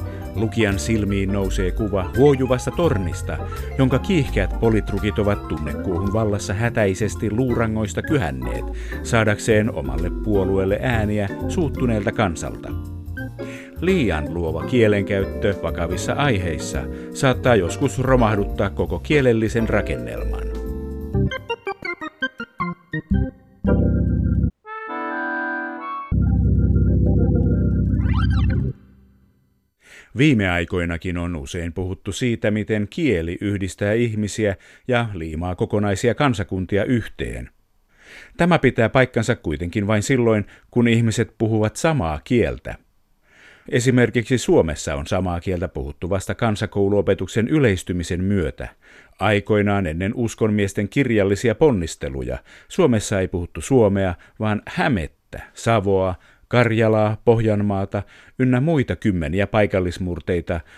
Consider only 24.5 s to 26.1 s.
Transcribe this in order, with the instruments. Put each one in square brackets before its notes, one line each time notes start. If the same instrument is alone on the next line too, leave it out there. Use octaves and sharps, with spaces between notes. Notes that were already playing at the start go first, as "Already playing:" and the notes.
[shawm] A4
[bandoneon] B3 D4 E4 [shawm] A4
[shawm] G5
[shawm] C#6 [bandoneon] E6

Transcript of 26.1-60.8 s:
Viime aikoinakin on usein puhuttu siitä, miten kieli yhdistää ihmisiä ja liimaa kokonaisia kansakuntia yhteen. Tämä pitää paikkansa kuitenkin vain silloin, kun ihmiset puhuvat samaa kieltä. Esimerkiksi Suomessa on samaa kieltä puhuttu vasta kansakouluopetuksen yleistymisen myötä. Aikoinaan ennen uskonmiesten kirjallisia ponnisteluja Suomessa ei puhuttu suomea, vaan hämettä, savoa, Karjalaa, Pohjanmaata ynnä muita kymmeniä paikallismurteita,